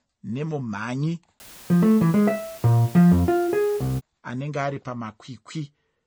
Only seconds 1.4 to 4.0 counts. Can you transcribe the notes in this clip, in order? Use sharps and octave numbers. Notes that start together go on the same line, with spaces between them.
F3
A3
E3
G#3
E5
A#2
F3
F2
F4
G#4
C2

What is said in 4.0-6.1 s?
anenge ari pamakwikwi